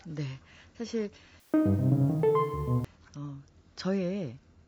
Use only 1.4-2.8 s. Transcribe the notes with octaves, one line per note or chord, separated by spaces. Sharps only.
D#4
G2
C3
C#3
D#3
A4
C6
D2
B2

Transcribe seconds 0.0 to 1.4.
네. 사실,